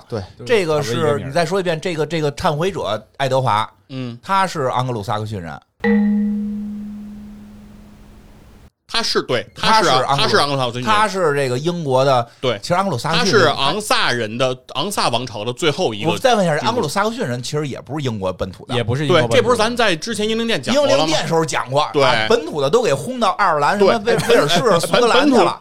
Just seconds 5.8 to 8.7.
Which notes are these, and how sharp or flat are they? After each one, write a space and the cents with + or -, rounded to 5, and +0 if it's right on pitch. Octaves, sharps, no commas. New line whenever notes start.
G#3 +5 A#4 +0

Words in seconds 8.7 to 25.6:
他是对，他是啊他是是盎格鲁盎格鲁撒克逊，他是这个英国的，对其实盎格鲁萨克他是昂萨人的昂萨王朝的最后一个。我再问一下，进入盎格鲁萨克逊人其实也不是英国本土的，也不是英国，本土这不是咱在之前英灵殿讲英？灵殿时候讲过，对把本土的都给轰到爱尔兰、什对么威威尔士、 苏格本本土兰去了。